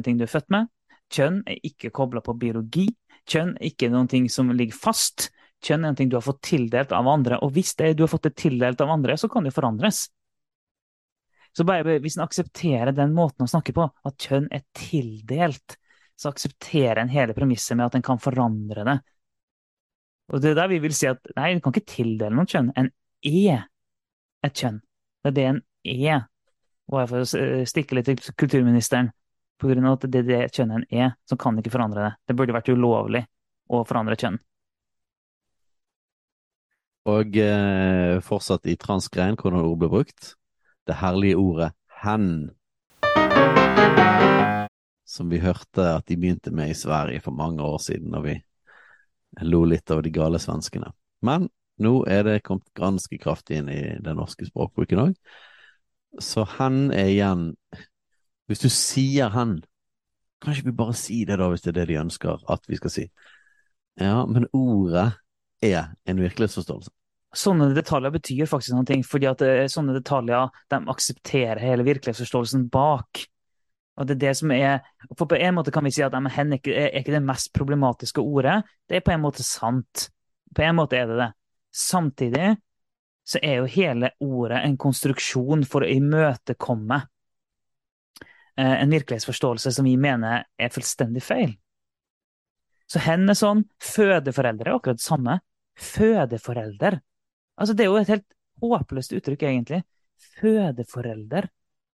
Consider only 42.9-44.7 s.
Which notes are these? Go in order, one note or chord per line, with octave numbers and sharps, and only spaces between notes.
D5
C2 D#4 D#5
D5
C3 D#3 C#4 C#5
C2 C4 C5
C3 D#3 G#3 G#4
G#2 F#3 F#4
D#3 G3 C4
G#2